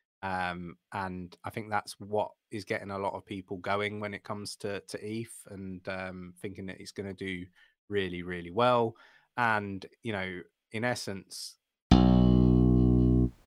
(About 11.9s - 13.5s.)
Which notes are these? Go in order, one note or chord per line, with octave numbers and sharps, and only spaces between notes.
B1